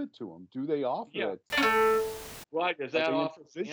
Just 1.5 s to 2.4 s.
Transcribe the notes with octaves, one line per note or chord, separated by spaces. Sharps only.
D4
C#4
A3